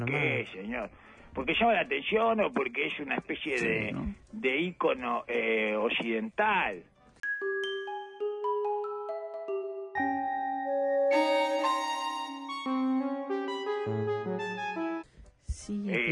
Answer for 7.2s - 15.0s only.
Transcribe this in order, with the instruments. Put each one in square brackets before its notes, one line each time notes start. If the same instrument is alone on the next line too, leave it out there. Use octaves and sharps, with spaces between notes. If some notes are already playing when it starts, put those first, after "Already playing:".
[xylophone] G#6
G4
G7
G#5
G#4
B5
G#5
E6
E5
E5
G4
[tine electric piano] C#4 G5 G#5 [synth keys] A#6
[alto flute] C#5
[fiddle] D#4 A#5 [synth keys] C#7
[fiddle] A#5 [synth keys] C6
[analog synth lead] C#6
C4
C#4
G4
B5
G#4
A2
G#4
F#3
A5
G#5
E4